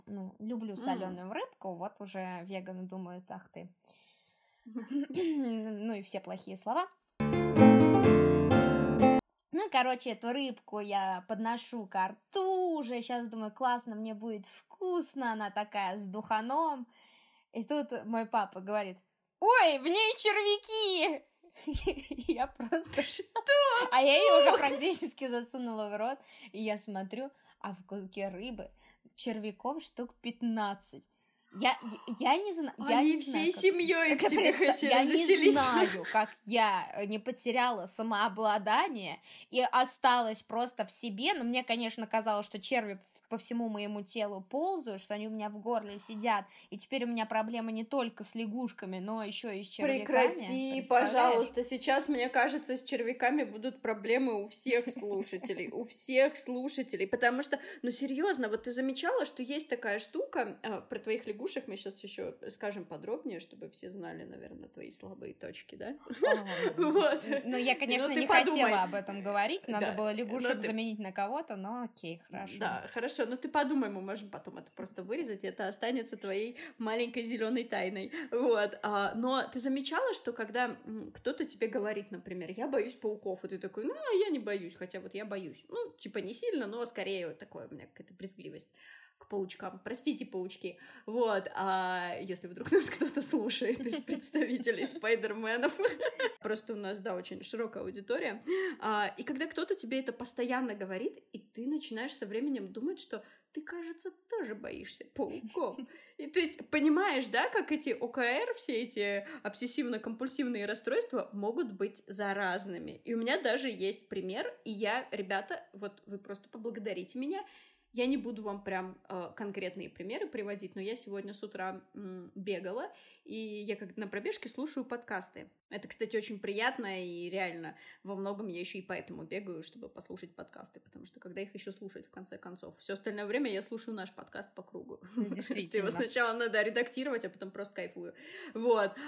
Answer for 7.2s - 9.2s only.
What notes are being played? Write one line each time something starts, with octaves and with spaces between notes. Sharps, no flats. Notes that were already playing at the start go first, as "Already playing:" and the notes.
Already playing: D2 D3 A3
F4
A#2 A3 C4 D#4
D#4
G4
F2 D3 A3 F4
D#2 D3 A3 C4 F4
D3 A3 C4